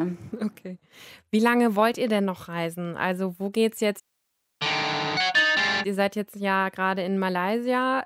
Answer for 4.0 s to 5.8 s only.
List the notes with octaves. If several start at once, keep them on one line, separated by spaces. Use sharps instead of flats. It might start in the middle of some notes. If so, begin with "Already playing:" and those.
D3 D#3
C#5 F#5
D#4 A6 F#7
G3 G#3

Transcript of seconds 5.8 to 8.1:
Ihr seid jetzt ja gerade in Malaysia.